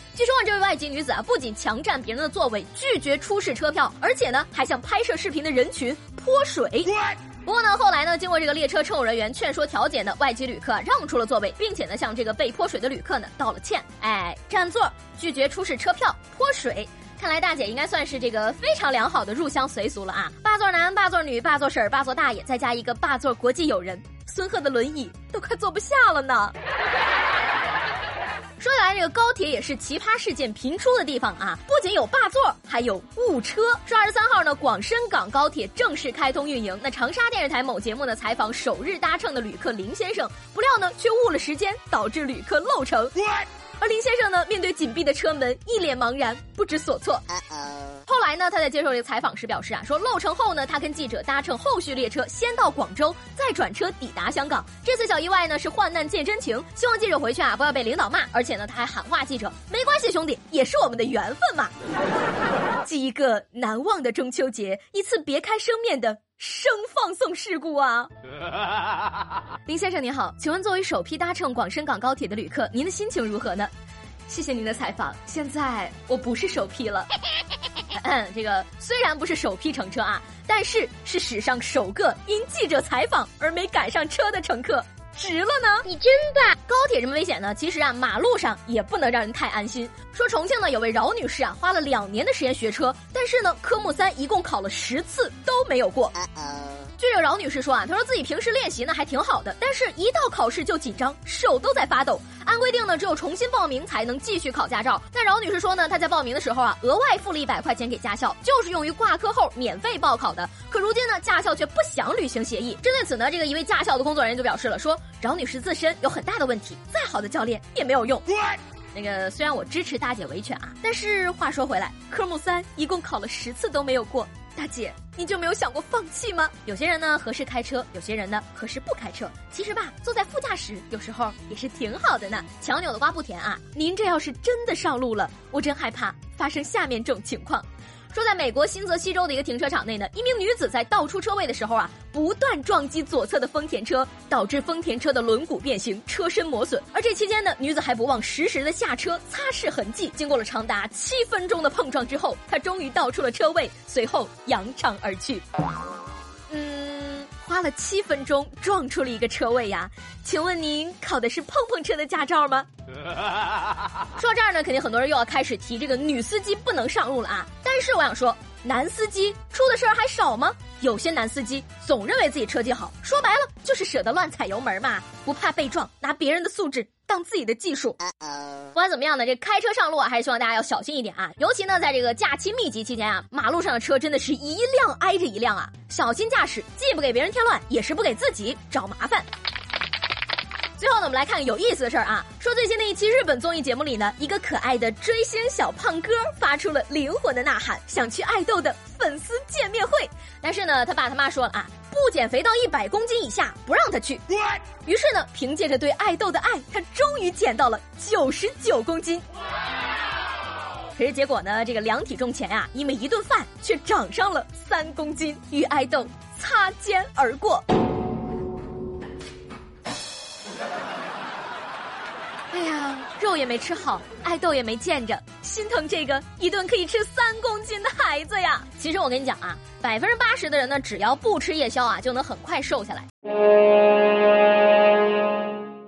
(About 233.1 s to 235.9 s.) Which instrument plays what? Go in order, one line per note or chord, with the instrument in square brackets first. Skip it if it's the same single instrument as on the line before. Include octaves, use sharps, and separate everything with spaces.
[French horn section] F#2 A2 C#3 G#3